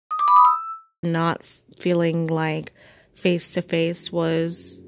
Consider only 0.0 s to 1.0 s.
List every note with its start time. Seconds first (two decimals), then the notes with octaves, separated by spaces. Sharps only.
0.11 D#6
0.19 D6
0.28 B5
0.36 D#6
0.45 E6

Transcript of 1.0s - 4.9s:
not feeling like face to face was